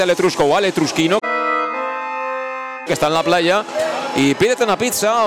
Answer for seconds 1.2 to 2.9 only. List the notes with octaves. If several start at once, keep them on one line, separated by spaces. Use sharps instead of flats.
A#3 D#4 B4 E5 F5 D#6
C4 C5 A5 D#6